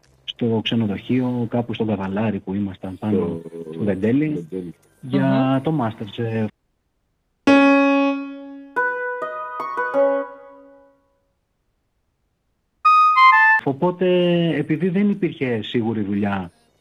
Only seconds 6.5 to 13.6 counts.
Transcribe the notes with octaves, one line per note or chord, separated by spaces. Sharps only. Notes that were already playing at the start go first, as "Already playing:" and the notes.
C#4
B4
D#5
C#6
B4
C#4
D#6
C6
A5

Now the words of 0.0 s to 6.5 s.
στο ξενοδοχείο κάπου στον Καβαλάρι που ήμασταν πάνω στο Βεντέλη για το Masterchef.